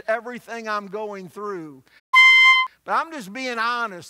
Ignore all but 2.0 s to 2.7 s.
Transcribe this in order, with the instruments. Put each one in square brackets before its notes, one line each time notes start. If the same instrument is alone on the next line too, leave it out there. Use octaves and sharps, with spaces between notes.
[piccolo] C6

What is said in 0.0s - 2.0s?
everything I'm going through.